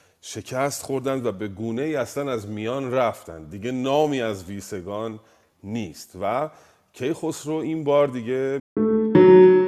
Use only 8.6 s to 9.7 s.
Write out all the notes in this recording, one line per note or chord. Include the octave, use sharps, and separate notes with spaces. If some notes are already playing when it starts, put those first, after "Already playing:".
A3
F#3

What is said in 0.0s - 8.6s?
شکست خوردند و به گونه ای اصلا از میان رفتند. دیگه نامی از ویسگان نیست و کیخسرو این بار دیگه